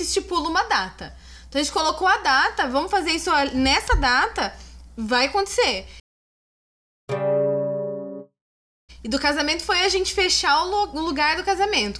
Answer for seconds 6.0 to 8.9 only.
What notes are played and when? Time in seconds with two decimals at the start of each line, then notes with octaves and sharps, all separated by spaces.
7.09 C#3 G3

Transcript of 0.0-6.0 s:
estipula uma data. Então a gente colocou a data, vamos fazer isso nessa data, vai acontecer.